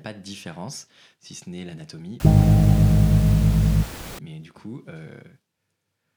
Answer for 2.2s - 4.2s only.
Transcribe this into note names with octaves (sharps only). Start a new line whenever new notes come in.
A1 G#2 D#3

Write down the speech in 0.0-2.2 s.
pas de différence, si ce n'est l'anatomie.